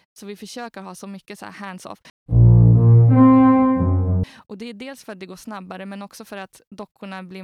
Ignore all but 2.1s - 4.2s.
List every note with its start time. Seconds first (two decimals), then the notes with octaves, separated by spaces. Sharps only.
2.31 A#1
2.77 A#2
3.13 C4
3.77 F#2